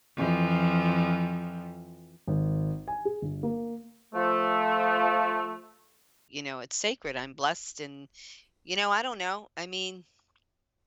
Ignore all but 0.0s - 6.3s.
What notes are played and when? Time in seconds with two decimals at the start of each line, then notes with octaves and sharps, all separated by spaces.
0.17 F2 E3 F3
2.28 G#1
2.88 G#5
3.05 G#4
3.22 G1
3.43 A#3
4.15 F3 A3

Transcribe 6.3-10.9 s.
You know, it's sacred. I'm blessed, and you know, I don't know. I mean,